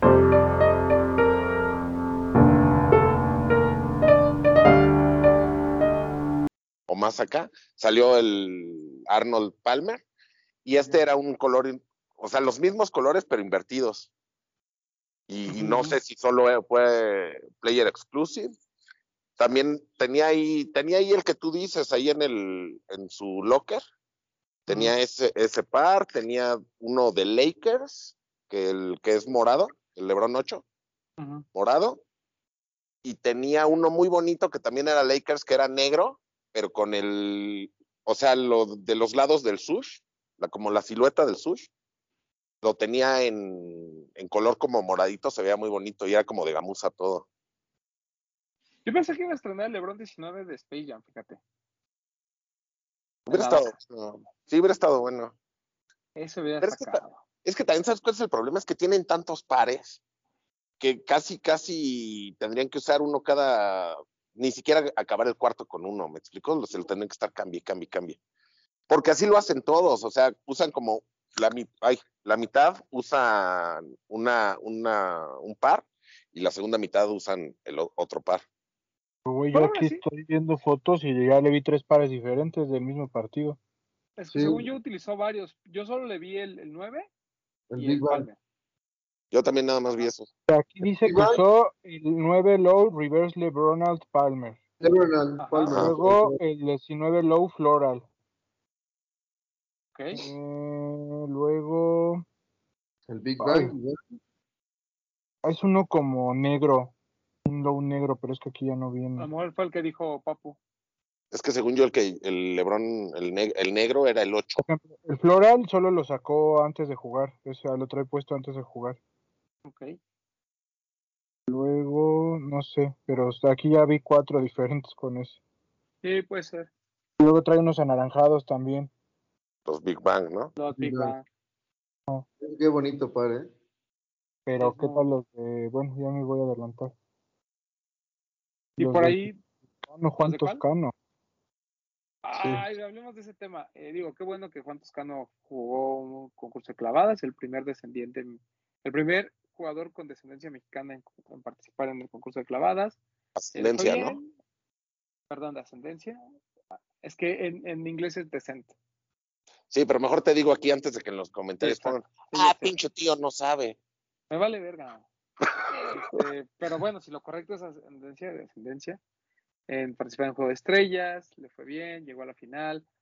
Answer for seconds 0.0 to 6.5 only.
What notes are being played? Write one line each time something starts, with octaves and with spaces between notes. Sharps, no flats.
F2 C3 G3 C5
D5
D#5
D5
A#4
F1 D#2 D3
A4
A#4
D#5
D5
D5
D#5
D2 D3 G3 F5
D5
D#5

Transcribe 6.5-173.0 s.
o más acá. Salió el Arnold Palmer y este era un color, o sea, los mismos colores pero invertidos. Y no sé si solo fue player exclusive. También tenía ahí, tenía ahí el que tú dices ahí en el, en su locker. Tenía ese, ese par, tenía uno de Lakers, que el que es morado, el LeBron 8, Ujú. morado. Y tenía uno muy bonito que también era Lakers, que era negro, pero con el, o sea, lo de los lados del sush, la, como la silueta del sush, lo tenía en, en color como moradito, se veía muy bonito y era como de gamuza todo. Yo pensé que iba a estrenar el LeBron 19 de Space Jam, fíjate. Hubiera estado, no, sí, hubiera estado bueno. Eso hubiera es que. Es que también sabes cuál es el problema, es que tienen tantos pares que casi, casi tendrían que usar uno cada, ni siquiera acabar el cuarto con uno, ¿me explico? Se lo tendrían que estar cambie, cambie, cambie. Porque así lo hacen todos, o sea, usan como la, mi- ay, la mitad usan una, una, un par y la segunda mitad usan el otro par. Güey, yo Bueno, aquí sí. estoy viendo fotos y ya le vi tres pares diferentes del mismo partido. Es que Sí. según yo utilizó varios. Yo solo le vi el, el 9 El y Big el. Palmer. Yo también nada más vi eso. Aquí dice que usó el 9 low reverse LeBronald Palmer. LeBron Ajá. Palmer. Luego el 19 low floral. ¿Ok? Eh, luego El Big. Bang. ¿no? es uno como negro. Un low negro, pero es que aquí ya no A lo viene. mejor fue el que dijo Papu. Es que según yo el que el Lebron, el, neg- el negro era el 8. Por ejemplo, el floral solo lo sacó antes de jugar. O sea, lo trae puesto antes de jugar. Ok. Luego, no sé, pero aquí ya vi cuatro diferentes con ese. Sí, puede ser. Luego trae unos anaranjados también. Los Big Bang, ¿no? Los Big Bang. Qué bonito par, ¿eh? Pero Sí, qué no. tal los de... Bueno, ya me voy a adelantar. Y Los por ahí, Toscano, Juan? Toscano. ay, hablemos de ese tema. Eh, digo, qué bueno que Juan Toscano jugó un concurso de clavadas, el primer descendiente, el primer jugador con descendencia mexicana en, en participar en el concurso de clavadas. Ascendencia, ¿no? Perdón, de ascendencia. Es que en, en inglés es descent. Sí, pero mejor te digo aquí antes de que en los comentarios Sí, pongan, Sí, ah, sé. pinche tío, no sabe. Me vale verga. Este, pero bueno, si lo correcto es ascendencia, descendencia. En participar en juego de estrellas, le fue bien, llegó a la final,